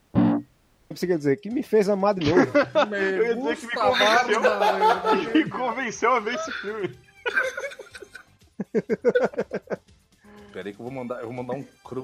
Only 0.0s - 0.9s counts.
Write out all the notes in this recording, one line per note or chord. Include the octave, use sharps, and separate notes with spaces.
A#2 F#3 A#3 D4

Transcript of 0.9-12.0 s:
Eu pensei que ia dizer que me fez amar de novo. Eu ia dizer que me convenceu. Me convenceu a ver esse filme. Pera aí que eu vou mandar, eu vou mandar um